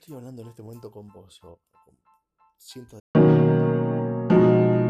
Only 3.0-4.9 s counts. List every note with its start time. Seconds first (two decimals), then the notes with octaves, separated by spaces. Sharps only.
3.15 B2 D#3 F#3 A#3 C#4
4.29 B2 F3 G#3 D#4 F#4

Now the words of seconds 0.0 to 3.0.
estoy hablando en este momento con vos o con cientos